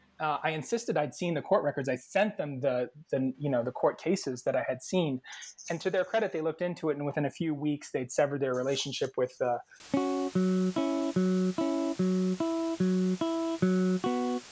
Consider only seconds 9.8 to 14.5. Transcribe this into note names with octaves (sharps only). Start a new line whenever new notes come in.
C#4 F#4
F#3
C#4 E4
F#3
C#4 E4
F#3
E4
F#3
E4
F#3
B3 F#4